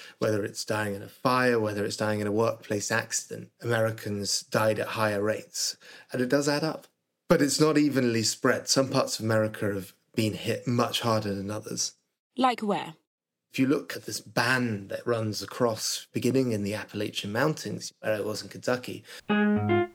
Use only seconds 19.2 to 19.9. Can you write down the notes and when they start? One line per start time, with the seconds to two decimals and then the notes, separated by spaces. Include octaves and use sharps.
19.30 G#3 G#4
19.56 G#2
19.69 F4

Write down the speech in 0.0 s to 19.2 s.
whether it's dying in a fire, whether it's dying in a workplace accident, Americans died at higher rates. And it does add up. But it's not evenly spread. Some parts of America have been hit much harder than others. Like where? If you look at this band that runs across, beginning in the Appalachian Mountains, where it was in Kentucky,